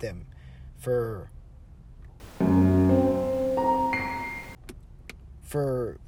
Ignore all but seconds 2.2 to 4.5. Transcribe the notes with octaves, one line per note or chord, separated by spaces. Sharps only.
F#2
C4
A#5
C7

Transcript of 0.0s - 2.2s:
them for